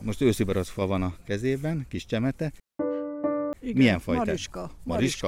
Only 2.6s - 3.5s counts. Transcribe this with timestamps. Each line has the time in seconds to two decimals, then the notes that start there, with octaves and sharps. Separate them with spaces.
2.79 D4 B4
3.24 D4